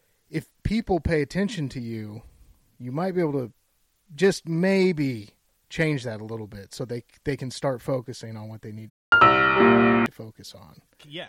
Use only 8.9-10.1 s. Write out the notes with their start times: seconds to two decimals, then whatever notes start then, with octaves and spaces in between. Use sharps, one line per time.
9.12 F6
9.21 C2 E6
9.56 A#2 G3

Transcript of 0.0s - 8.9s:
if people pay attention to you, you might be able to just maybe change that a little bit so they they can start focusing on what they need